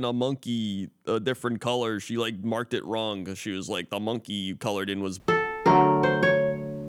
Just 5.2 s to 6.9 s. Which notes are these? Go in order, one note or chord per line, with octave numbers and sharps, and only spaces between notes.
A4
D3 F#3 A3 A#4
C5
C#5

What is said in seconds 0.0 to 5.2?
a monkey a different color. She like marked it wrong because she was like the monkey you colored in was